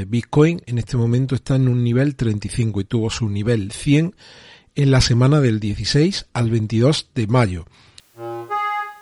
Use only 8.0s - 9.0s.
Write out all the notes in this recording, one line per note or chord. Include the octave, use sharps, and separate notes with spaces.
A#2
G#4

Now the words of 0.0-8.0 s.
Bitcoin en este momento está en un nivel 35 y tuvo su nivel 100 en la semana del 16 al 22 de mayo.